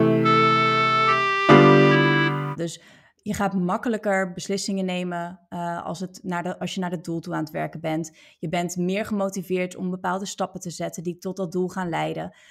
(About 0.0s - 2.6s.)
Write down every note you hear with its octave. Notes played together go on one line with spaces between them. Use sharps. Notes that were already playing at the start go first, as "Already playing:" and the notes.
Already playing: C3 E3 A3
A4
G4
D3 G3 B3 D4 F4
E4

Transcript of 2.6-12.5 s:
Dus je gaat makkelijker beslissingen nemen uh, als, het naar de, als je naar het doel toe aan het werken bent. Je bent meer gemotiveerd om bepaalde stappen te zetten die tot dat doel gaan leiden.